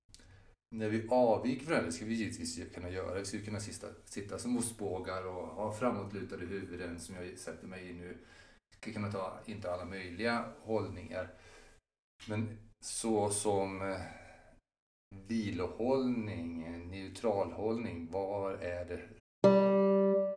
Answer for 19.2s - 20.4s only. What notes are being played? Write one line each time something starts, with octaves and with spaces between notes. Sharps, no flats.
G3